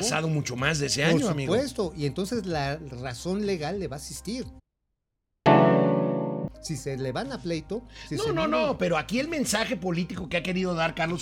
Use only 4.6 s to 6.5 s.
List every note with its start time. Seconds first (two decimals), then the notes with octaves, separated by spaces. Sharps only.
5.46 C#3 E3 F#3 A3 D4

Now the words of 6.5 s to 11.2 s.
Si se le van a pleito. si No, se no, no, pero aquí el mensaje político que ha querido dar Carlos